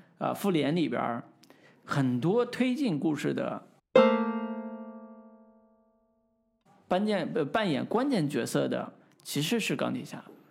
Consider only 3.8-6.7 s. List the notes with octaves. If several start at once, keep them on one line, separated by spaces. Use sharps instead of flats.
A3 A#3 C5